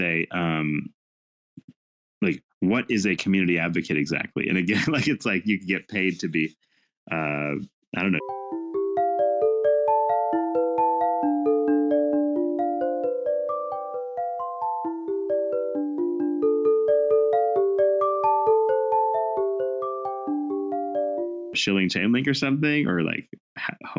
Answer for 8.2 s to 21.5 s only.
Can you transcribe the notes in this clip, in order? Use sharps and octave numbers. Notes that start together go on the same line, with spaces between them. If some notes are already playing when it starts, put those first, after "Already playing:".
Already playing: G4 C5 B5
G5
E4
G4
F5
D5
A4
D5
A5
F5
E4
B4
A5
F5
D4
A4
D4
D5
D4
F4
F5
C5
B4
D5
D6
G5
B4
F5
C6
A5
E4
G4
D5
B4
D4
F4
D4
A4
A4
D5
A4
F5
G4
D5
D6
A5
A4
C5
A5
E5
G4
C5
D6
G5
D4
G4
F5
D5
F4